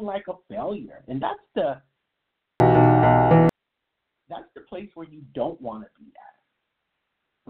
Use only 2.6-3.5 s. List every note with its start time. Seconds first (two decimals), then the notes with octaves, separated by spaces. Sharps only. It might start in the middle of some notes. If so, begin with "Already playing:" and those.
Already playing: B1 E3 F#4 G4
2.75 B1
3.03 B1
3.31 E3